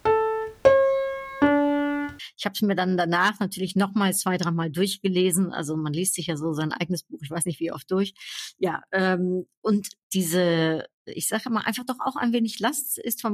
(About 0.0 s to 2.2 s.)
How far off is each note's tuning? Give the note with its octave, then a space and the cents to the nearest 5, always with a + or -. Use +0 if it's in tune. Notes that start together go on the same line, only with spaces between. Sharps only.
A4 +0
C#5 -45
D4 -30